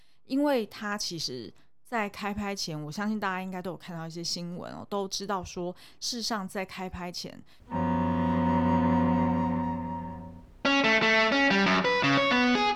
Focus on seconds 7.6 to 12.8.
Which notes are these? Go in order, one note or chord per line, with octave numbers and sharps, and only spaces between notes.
F#2 F3 B3 A#5
C#4
A3
A3
C#4
G3
F#2
B4
C#3
C#5
B3
G#4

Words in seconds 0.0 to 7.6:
因为他其实。在开拍前，我相信大家应该都有看到一些新闻哦，都知道说，事实上在开拍前，